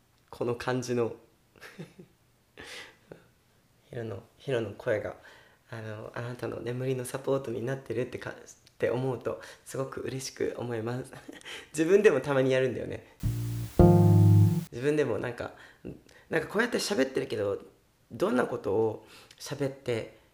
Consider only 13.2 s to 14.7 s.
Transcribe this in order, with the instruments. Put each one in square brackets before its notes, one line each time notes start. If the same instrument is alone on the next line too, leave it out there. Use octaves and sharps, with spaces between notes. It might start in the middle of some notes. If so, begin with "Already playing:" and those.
[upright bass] A#1
[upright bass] G#2 [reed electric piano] D#3 F3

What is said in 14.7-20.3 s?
自分でもなんかなんかこうやって喋ってるけどどんなことを喋って